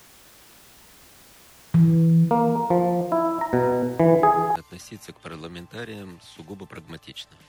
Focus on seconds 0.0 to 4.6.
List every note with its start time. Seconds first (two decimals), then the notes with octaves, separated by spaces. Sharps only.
1.74 E3
2.31 A#3
2.70 F3
3.12 E4
3.41 A#5
3.53 B2
4.00 E3
4.23 G#4